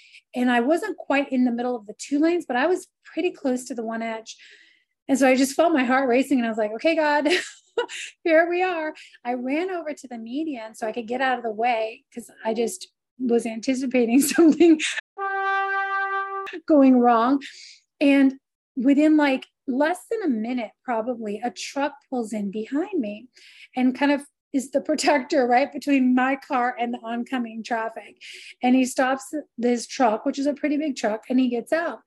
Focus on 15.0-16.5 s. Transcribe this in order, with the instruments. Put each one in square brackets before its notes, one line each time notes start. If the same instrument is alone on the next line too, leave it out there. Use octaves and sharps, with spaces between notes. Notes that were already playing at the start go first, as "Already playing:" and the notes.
[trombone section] G4